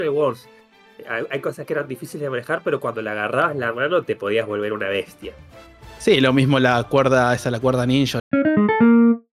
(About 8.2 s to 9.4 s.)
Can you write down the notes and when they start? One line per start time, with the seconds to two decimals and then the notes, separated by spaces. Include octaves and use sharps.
8.33 C#4
8.45 D#4
8.57 G#3
8.69 A4
8.80 A#3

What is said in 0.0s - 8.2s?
el Worms. Hay, hay cosas que eran difíciles de manejar, pero cuando la agarrabas en la mano te podías volver una bestia. Sí, lo mismo la cuerda, esa la cuerda ninja